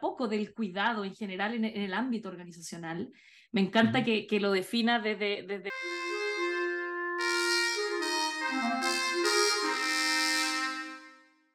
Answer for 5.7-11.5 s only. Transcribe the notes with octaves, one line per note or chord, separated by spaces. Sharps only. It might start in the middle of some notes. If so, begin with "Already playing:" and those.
Already playing: C5
F4
G#4
F4
A#4
G#4
F4
D#4 D#5
D#4 C5
C4
A#3
C4
F4 C5
F4
G#4 A#4
G#4
F4
C4 D#4